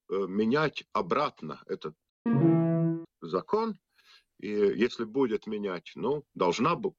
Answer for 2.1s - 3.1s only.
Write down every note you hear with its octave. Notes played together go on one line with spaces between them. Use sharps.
A#3
C#3
E3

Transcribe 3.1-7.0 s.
закон, и если будет менять, ну, должна,